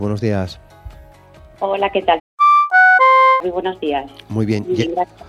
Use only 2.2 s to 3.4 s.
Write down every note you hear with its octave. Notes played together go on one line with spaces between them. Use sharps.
D6
F#5
C5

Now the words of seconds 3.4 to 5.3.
Muy buenos días. Muy bien. Muy bien.